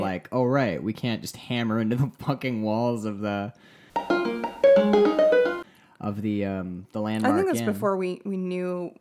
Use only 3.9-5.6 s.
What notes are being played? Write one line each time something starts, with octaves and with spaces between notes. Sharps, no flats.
A#5
F4
A#3
A#5
C#5
G#3
G#4
D#4
D#5
B4
F4